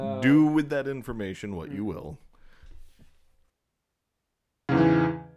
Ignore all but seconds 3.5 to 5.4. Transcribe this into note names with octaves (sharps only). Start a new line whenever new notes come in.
E2 G#2 C#3 E3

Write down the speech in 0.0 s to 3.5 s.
Uh, Do with that information what you will.